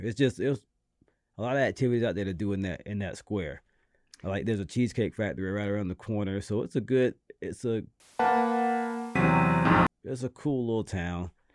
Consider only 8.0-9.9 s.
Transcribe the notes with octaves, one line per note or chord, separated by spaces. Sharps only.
A#3 B4 F#5 A5
E2 C3 F#3 C4 B6 D#7
A#1 F2 G#2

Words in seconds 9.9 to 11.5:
it's a cool little town.